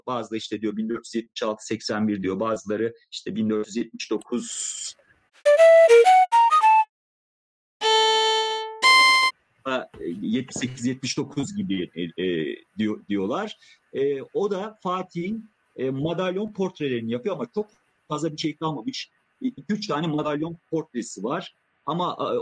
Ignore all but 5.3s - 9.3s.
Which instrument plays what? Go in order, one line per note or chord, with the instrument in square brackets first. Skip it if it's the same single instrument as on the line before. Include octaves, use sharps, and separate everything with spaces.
[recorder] D5
E5
A#4
F#5
A#5
D#6
A5
[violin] A4
C6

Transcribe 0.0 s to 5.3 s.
Bazıları işte diyor 1476-81 diyor. Bazıları işte 1479